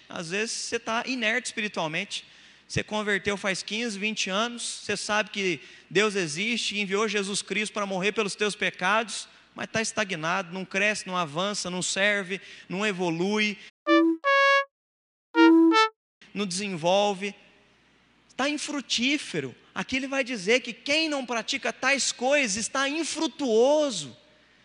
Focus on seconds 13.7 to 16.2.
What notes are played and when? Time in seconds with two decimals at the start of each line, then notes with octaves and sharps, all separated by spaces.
13.87 E4 D5
14.26 C#5
15.36 E4 A#4
15.73 A4